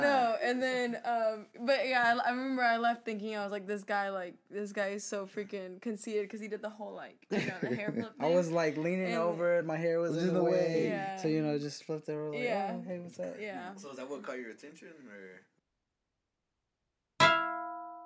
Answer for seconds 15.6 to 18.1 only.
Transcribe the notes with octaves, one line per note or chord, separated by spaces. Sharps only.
E4 E5 F5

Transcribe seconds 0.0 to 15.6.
No, and then, um, but yeah, I, I remember I left thinking I was like, this guy, like, this guy is so freaking conceited because he did the whole like, you know, the hair flip. I was like leaning And- over, my hair was, in the way. Yeah. So you know, just flipped over like, Yeah. oh, hey, what's up? yeah. So is that what caught your attention, or